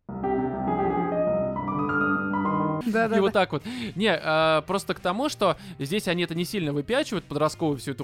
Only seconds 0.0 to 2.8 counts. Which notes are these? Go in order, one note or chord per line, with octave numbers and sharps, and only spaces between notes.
C2
C3 G4
C3
C2
F3 G#4
G4
F3
G#4
F3
F3 D#5
C2
C3
G2 B5
D6
D3
D#6
G2 F6
G2 D#6
G2
G2 B5
D#3 C6
D#3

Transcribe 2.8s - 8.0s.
Да-да-да. И вот так вот. Не, а, просто к тому, что здесь они это не сильно выпячивают, подростковую всю эту